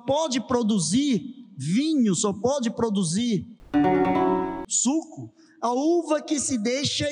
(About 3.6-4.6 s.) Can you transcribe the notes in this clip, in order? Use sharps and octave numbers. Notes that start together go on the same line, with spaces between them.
D3
F#3
C#4
F#3
E4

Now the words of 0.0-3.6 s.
pode produzir vinho, só pode produzir